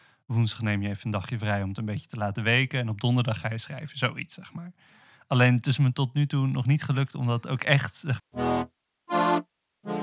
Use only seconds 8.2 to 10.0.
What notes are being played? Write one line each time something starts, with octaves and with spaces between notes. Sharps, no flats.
E2 B2 G#3 B3
F3 A3 D4 F4
D3 F3 G#3